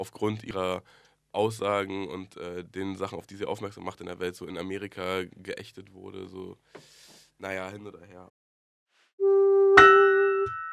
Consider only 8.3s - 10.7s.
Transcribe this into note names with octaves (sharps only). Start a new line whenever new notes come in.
G4
E6 F#6 A#6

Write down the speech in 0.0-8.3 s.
aufgrund ihrer Aussagen und äh, den Sachen, auf die sie aufmerksam macht in der Welt, so in Amerika geächtet wurde. So, naja, hin oder her.